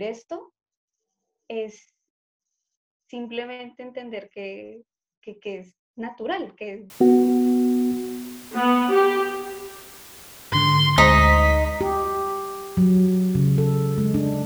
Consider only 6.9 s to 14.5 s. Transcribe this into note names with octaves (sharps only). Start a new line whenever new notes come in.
B3 F#4
B3
G4
G#2 D3 C6
D2 G#3 D#4 C5 B6
G4
F#3
C#3
A4
G#3
D4